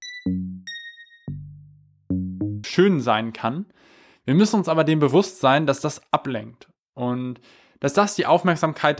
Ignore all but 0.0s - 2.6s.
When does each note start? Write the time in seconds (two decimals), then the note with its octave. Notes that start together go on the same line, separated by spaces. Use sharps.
0.02 B6
0.26 F#2
0.67 A#6
1.28 G1
2.10 F#2
2.41 G#2